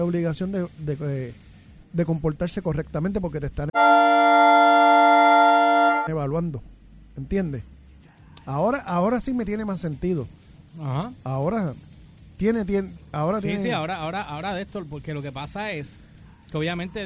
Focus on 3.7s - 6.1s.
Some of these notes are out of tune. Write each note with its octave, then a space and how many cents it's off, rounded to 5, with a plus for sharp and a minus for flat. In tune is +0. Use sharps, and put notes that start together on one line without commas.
D4 +0 A#4 +0 F5 -15